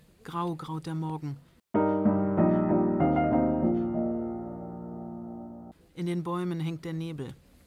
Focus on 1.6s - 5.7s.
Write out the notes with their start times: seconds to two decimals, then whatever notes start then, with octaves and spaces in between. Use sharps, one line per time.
1.74 G2 G3 D#4 A#4
2.05 G2 G3 D#4
2.37 A#1 A#2 G3 D#4 D#5
2.69 A#1 A#2 G3 D#4
3.00 D#2 D#3 C4 D#4 F5
3.16 F5
3.24 D#5
3.31 D#2 D#3 C4 D#4 F5
3.63 A#1 A#2 F3
3.94 A#2 F3 D#5